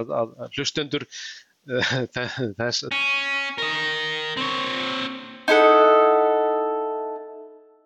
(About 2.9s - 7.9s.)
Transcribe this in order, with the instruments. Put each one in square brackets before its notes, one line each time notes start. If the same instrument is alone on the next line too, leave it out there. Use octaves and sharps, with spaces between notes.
[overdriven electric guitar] C#4
A#4 D#5
C4 C#5
[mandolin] D#4 E4 A4 F#5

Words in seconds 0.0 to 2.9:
að, að að hlustendur uh, þess,